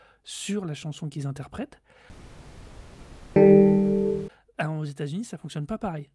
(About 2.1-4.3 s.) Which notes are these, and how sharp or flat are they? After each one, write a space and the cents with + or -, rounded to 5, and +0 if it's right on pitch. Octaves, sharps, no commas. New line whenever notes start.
D#3 +0 G3 +10 A4 +0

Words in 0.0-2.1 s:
sur la chanson qu'ils interprètent,